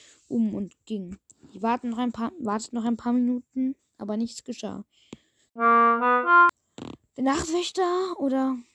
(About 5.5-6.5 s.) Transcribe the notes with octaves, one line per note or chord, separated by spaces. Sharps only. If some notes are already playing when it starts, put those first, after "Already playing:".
A#3
B3
F4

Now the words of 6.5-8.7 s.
Der Nachtwächter oder